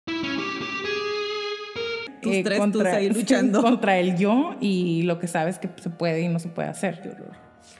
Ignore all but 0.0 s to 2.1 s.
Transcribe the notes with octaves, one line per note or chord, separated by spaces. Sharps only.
E4
C#4
G4
G4
G#4
A#4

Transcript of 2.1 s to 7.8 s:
Tus tres tus contra, ahí luchando. contra el yo y lo que sabes que se puede y no se puede hacer.